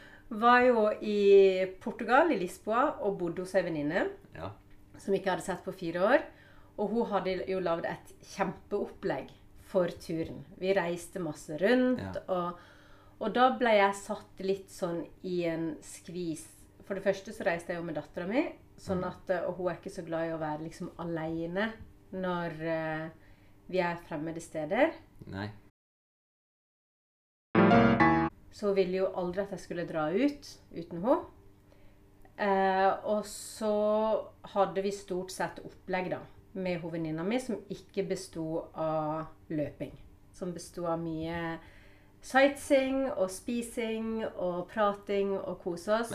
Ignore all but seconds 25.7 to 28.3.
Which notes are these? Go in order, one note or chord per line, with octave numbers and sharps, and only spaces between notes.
A2 F3 G3
C2 A2 A#3 C#5 F5
D#2 E4 G#5 C#6 A6 B6